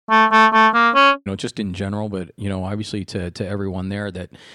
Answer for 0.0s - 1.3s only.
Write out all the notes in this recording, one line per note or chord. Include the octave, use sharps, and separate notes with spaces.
A3
A3
A3
A#3
C#4